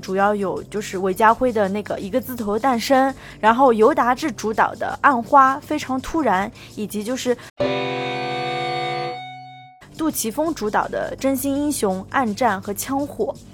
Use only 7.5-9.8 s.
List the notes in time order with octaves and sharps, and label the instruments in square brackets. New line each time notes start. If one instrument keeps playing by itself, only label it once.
[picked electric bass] C3 [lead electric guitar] F4 B4 [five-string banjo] D5 [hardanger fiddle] F#5